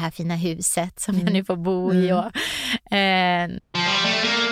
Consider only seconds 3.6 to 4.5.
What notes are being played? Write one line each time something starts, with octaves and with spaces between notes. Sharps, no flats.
F3
G3
A3
A#3